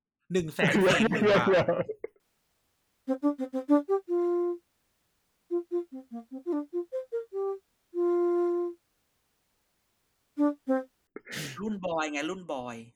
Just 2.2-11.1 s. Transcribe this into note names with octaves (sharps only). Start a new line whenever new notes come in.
C4
D4
C4
C4
D4
G4
F4
F4
F4
C4
A#3
C4
F4
D4
F4
C5
A#4
G4
F4
D4
C4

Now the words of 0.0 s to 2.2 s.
หนึ่งแสนเดี๋ยวสี่หมื่นเดี๋ยวบาทเดี๋ยว